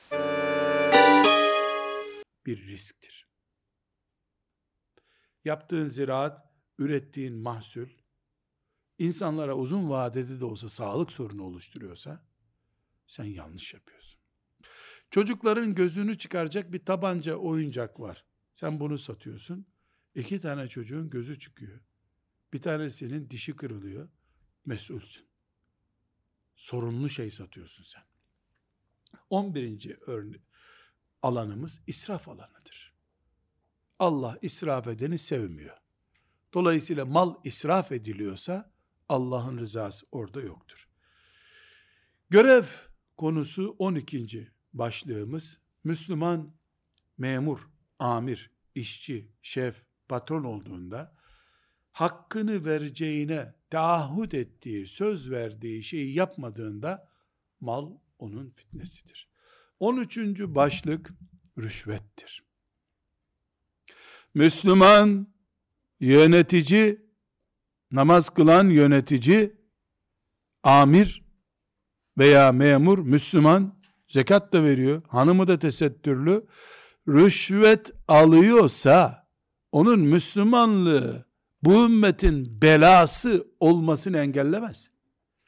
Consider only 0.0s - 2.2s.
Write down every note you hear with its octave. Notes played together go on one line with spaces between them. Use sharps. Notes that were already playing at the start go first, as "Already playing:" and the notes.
F#2 D3 D5
D4 G4 A#4 B4 B6
G#4 C#5 D#5